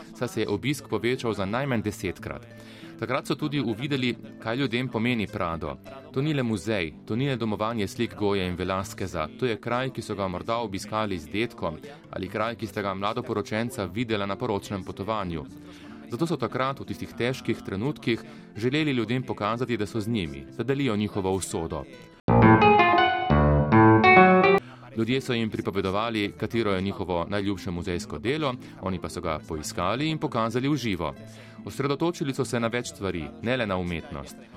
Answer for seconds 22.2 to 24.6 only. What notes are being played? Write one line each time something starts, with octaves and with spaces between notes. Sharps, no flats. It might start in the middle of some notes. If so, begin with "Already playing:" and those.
A#1
A2
G#4
F4
F#5
D2
A2
F#4
F#3
G4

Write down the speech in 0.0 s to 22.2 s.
saj se je obisk povečal za najmanj desetkrat. Takrat so tudi uvideli, kaj ljudem pomeni Prado. To ni le muzej, to ni le domovanje slik Goje in Velaskeza, to je kraj, ki so ga morda obiskali z detkom ali kraj, ki ste ga mladoporočenca videla na poročnem potovanju. Zato so takrat v tistih težkih trenutkih želeli ljudem pokazati, da so z njimi, da delijo njihovo usodo.